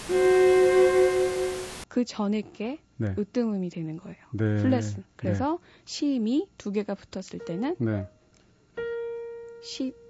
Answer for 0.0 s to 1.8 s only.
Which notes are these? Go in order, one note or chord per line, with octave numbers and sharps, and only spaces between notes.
F#4 C5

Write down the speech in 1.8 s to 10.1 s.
그 전에 게 네. 으뜸음이 되는 거예요. 네. 플랫은. 그래서 네. 시미 두 개가 붙었을 때는 네. 시